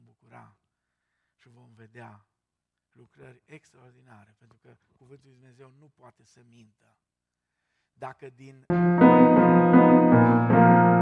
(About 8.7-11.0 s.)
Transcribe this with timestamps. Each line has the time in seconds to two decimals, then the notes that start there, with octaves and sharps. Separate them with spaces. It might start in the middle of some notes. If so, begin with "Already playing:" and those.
Already playing: F3
8.98 B3 D#4
9.36 F3
9.73 B3 D#4
10.12 A#2
10.50 F3 A#3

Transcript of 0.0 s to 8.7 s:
bucura și vom vedea lucrări extraordinare, pentru că Cuvântul Lui Dumnezeu nu poate să mintă. Dacă din